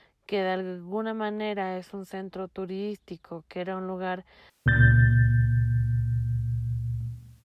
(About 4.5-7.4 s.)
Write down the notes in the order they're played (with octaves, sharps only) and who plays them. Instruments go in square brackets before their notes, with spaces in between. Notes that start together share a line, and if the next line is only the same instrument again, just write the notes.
[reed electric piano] C#2 A#2 G6 A6